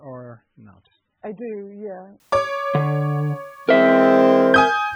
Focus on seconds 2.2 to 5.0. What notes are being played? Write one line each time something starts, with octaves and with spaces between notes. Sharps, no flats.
C#5 D6
D3
E3 G#3 C4 A#4 E5
G#5 D#6 G6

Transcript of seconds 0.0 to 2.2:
or not? I do, yeah.